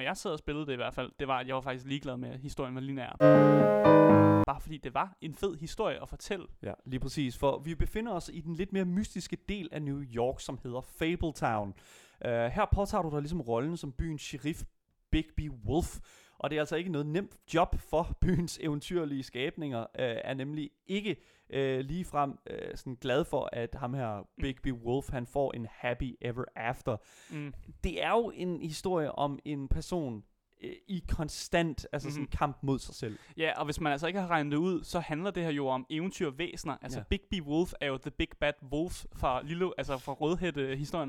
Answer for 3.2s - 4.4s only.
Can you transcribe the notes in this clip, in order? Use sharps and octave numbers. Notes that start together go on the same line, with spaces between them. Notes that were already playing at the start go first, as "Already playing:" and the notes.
Already playing: D3 C5 D#5
G#3
G#3
D#3 B4 D5
G#2